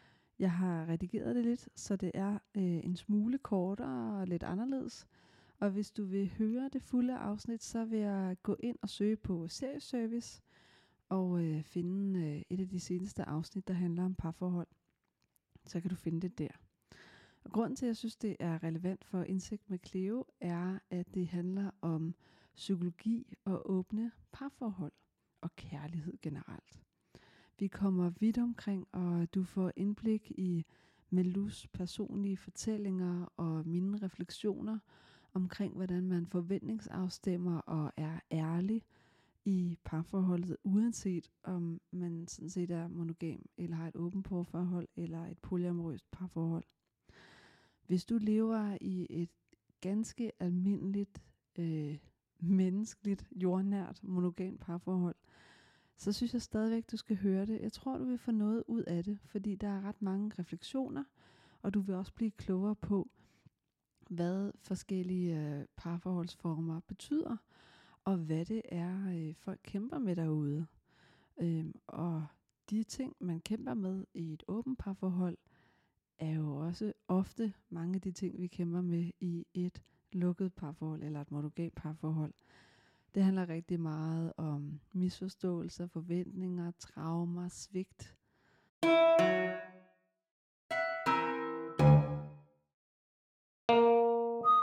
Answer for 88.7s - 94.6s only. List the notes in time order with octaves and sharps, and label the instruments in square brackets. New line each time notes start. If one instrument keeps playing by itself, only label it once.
[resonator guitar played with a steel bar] E4
F#3
E5 F#5
E3 C4 A#4
[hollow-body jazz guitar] D2 [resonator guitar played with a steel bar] G#5
[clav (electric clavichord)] A#3
[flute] D#6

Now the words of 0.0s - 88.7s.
Jeg har redigeret det lidt, så det er øh, en smule kortere og lidt anderledes. Og hvis du vil høre det fulde afsnit, så vil jeg gå ind og søge på Serieservice og øh, finde øh, et af de seneste afsnit, der handler om parforhold. Så kan du finde det der. Og grunden til, at jeg synes, det er relevant for indsigt med Cleo, er, at det handler om psykologi og åbne parforhold og kærlighed generelt. Vi kommer vidt omkring, og du får indblik i Melus personlige fortællinger og mine refleksioner omkring, hvordan man forventningsafstemmer og er ærlig i parforholdet, uanset om man sådan set er monogam, eller har et åbent parforhold, eller et polyamorøst parforhold. Hvis du lever i et ganske almindeligt, øh, menneskeligt, jordnært, monogamt parforhold, så synes jeg stadigvæk, du skal høre det. Jeg tror, du vil få noget ud af det, fordi der er ret mange refleksioner, og du vil også blive klogere på, hvad forskellige øh, parforholdsformer betyder, og hvad det er, øh, folk kæmper med derude. Øhm, og de ting, man kæmper med i et åbent parforhold, er jo også ofte mange af de ting, vi kæmper med i et lukket parforhold eller et monogamt parforhold. Det handler rigtig meget om misforståelser, forventninger, traumer, svigt,